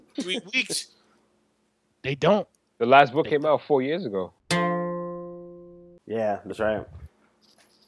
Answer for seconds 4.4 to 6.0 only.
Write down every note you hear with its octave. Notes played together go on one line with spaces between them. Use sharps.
F3